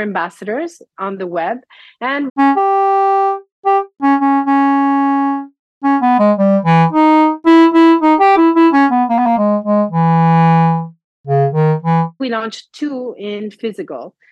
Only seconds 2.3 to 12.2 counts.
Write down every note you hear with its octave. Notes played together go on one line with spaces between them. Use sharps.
C#4
G4
G4
C#4
C#4
C#4
C#4
B3
G#3
G3
E3
D#4
E4
E4
D#4
G4
E4
E4
C#4
B3
A#3
B3
A#3
G#3
G#3
E3
C#3
D#3
E3